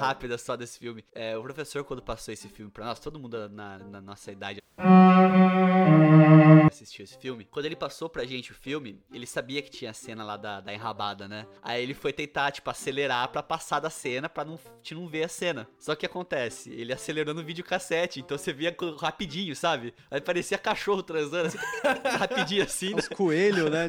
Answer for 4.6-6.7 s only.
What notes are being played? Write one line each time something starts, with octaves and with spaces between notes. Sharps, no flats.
F#3
F#3
D#3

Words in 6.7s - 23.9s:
assistiu esse filme. Quando ele passou pra gente o filme, ele sabia que tinha a cena lá da, da enrabada, né? Aí ele foi tentar, tipo, acelerar pra passar da cena pra não, te não ver a cena. Só que acontece, ele acelerou no videocassete, então você via rapidinho, sabe? Aí parecia cachorro transando, assim, rapidinho assim, né? Os coelhos, né?